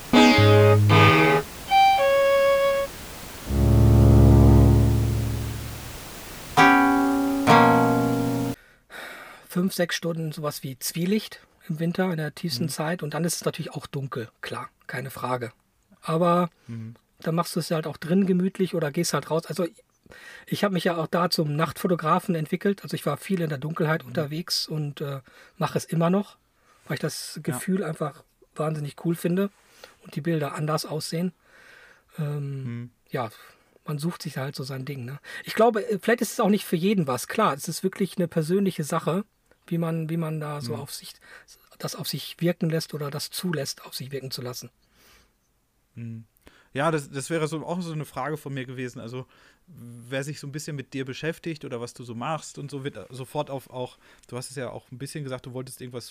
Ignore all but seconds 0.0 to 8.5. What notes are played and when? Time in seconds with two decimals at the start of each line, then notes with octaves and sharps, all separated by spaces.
0.13 G#3 B3 C#4 D#4
0.38 G#2
0.89 D#2 C#3
1.69 G5
2.01 C#5
3.49 C#2 A2
6.57 B3 C#4 G4 C#5
7.47 B2 F3 A#3 C#4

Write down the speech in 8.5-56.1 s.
fünf, sechs Stunden sowas wie Zwielicht im Winter in der tiefsten mhm. Zeit und dann ist es natürlich auch dunkel, klar, keine Frage. Aber mhm. dann machst du es halt auch drin gemütlich oder gehst halt raus. Also ich habe mich ja auch da zum Nachtfotografen entwickelt. Also ich war viel in der Dunkelheit mhm. unterwegs und äh, mache es immer noch, weil ich das Gefühl ja. einfach wahnsinnig cool finde und die Bilder anders aussehen. Ähm, mhm. Ja, man sucht sich halt so sein Ding. Ne? Ich glaube, äh, vielleicht ist es auch nicht für jeden was. Klar, es ist wirklich eine persönliche Sache, wie man, wie man da so mhm. auf sich, das auf sich wirken lässt oder das zulässt, auf sich wirken zu lassen. Mhm. Ja, das, das wäre so auch so eine Frage von mir gewesen. Also, wer sich so ein bisschen mit dir beschäftigt oder was du so machst und so, wird sofort auf auch, du hast es ja auch ein bisschen gesagt, du wolltest irgendwas